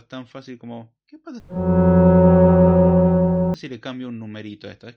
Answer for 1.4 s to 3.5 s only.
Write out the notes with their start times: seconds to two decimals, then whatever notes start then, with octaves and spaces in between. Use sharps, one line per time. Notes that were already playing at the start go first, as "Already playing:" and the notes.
1.53 F2 F#3